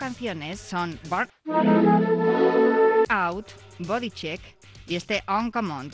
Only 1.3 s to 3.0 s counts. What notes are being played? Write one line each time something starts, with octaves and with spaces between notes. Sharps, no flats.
F3 G#3 B3 D#4 E4 A4
D#4
G#4
A4
A#3 C#4 F#4 A4 B4 D#5